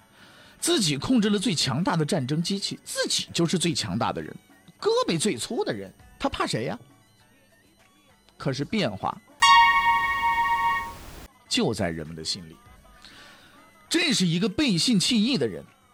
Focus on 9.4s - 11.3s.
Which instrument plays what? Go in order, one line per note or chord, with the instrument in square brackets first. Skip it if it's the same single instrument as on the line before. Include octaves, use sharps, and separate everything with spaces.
[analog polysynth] A#5 C#6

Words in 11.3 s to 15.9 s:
就在人们的心里。这是一个背信弃义的人，